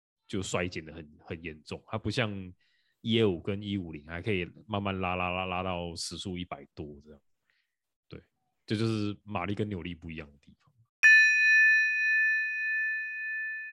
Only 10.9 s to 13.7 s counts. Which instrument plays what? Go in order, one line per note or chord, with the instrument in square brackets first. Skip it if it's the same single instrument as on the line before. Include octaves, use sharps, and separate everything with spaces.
[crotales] A6 D#7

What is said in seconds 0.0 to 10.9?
就衰减的很很严重，它不像。一二五跟一五零还可以慢慢拉拉拉拉到时速一百多这样，对，这就是马力跟扭力不一样的地方。